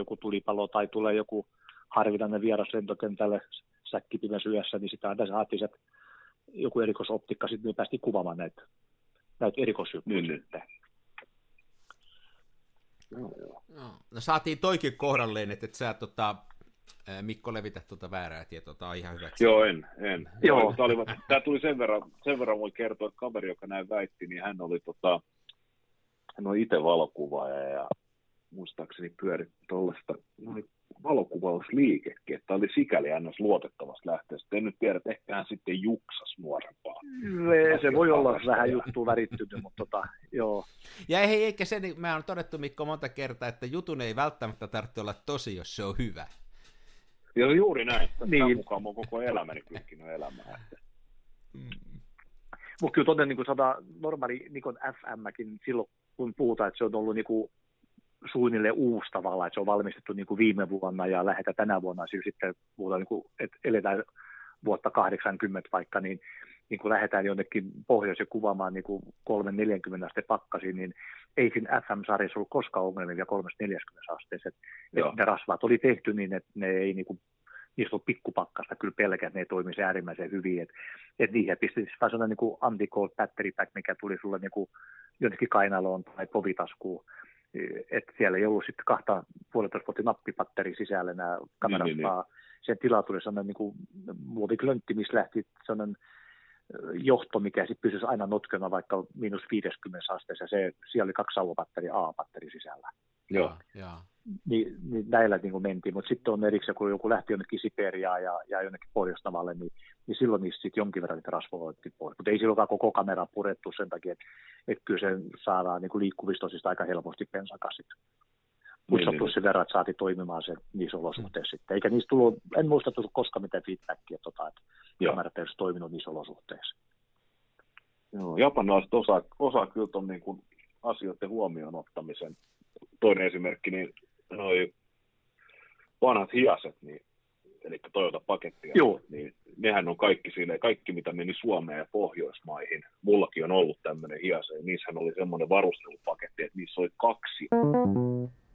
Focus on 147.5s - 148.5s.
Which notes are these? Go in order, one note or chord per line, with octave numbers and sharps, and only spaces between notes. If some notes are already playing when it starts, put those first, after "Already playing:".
A#3
D3
B3
G2
B2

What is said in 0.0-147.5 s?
joku tulipalo tai tulee joku harvinainen vieras lentokentälle säkkipimessä yössä, niin sitä aina saatiin se joku erikoisoptikka, sitten me päästiin kuvaamaan näitä, näitä erikoisjuttuja niin, sitten. Joo, joo. No, saatiin toikin kohdalleen, että et sä tota, Mikko levitä tuota väärää tietoa, tämä on ihan hyväksi. Joo, en, en. Joo. Tämä, oli, tämä tuli sen verran, sen verran voi kertoa, että kaveri, joka näin väitti, niin hän oli tota, hän on itse valokuvaaja ja muistaakseni pyöri tuollaista valokuvausliikekin, että oli sikäli ns. luotettavasta lähteestä. En nyt tiedä, että ehkä hän sitten juksas nuorempaa. Se, se voi olla vähän juttu värittynyt, mutta tota, joo. Ja ei, eikä se, niin, mä oon todettu Mikko monta kertaa, että jutun ei välttämättä tarvitse olla tosi, jos se on hyvä. Ja juuri näin. Niin. mukaan mun koko elämäni pyrkinyt elämään. Mm. Mutta kyllä toden niin sanotaan, normaali Nikon FMkin silloin, kun puhutaan, että se on ollut niin kuin suunnilleen uusi tavalla, että se on valmistettu niin kuin viime vuonna ja lähetä tänä vuonna, siis sitten puhutaan, niin kuin, että eletään vuotta 80 vaikka, niin, niin kun lähdetään jonnekin pohjoiseen kuvaamaan niin kuin 340 asteen pakkasiin, niin ei siinä FM-sarjassa ollut koskaan ongelmia vielä 340 asteessa. Ne rasvaat oli tehty niin, että ne ei niin kuin, niistä on pikkupakkasta kyllä pelkää, että ne toimisi äärimmäisen hyvin. Että et niihin pistettiin vaan sellainen niin anti-cold battery pack, mikä tuli sulle niin kuin jonnekin kainaloon tai povitaskuun että siellä ei ollut sitten kahta puolitoista vuotta nappipatteri sisällä nämä kamerat, niin, niin, niin. sen tila tuli sellainen niin kuin muoviklöntti, missä lähti sellainen johto, mikä sitten pysyisi aina notkena vaikka miinus 50 asteessa. Se, siellä oli kaksi sauvapatteri A-patteri sisällä. Joo, joo. Niin, niin näillä niin kuin mentiin, mutta sitten on erikseen, kun joku lähti jonnekin Siperiaan ja, ja jonnekin Pohjoistavalle, niin, niin silloin niistä sitten jonkin verran niitä pois. Mutta ei silloinkaan koko kamera purettu sen takia, että, että kyllä se saadaan niin kuin liikkuvistosista aika helposti pensakassit. Mutta niin, niin. sen verran, että saatiin toimimaan se niissä olosuhteissa mm. sitten. Eikä niistä tullut, en muista tullut koskaan mitään feedbackia, tota, että kamerat eivät toiminut niissä olosuhteissa. Joo, japanilaiset osaa, osaa kyllä tuon niin kuin asioiden huomioon ottamisen. Toinen esimerkki, niin noi vanhat hiaset, niin, eli Toyota-pakettia, Joo. niin nehän on kaikki sille, kaikki mitä meni Suomeen ja Pohjoismaihin. Mullakin on ollut tämmöinen hiase, ja niissähän oli semmoinen varustelupaketti, että niissä oli kaksi